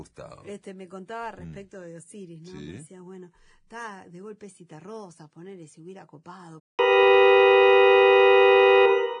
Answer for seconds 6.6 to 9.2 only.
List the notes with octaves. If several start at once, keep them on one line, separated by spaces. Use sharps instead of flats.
G4 A#4 B4 A#5 B5 D#6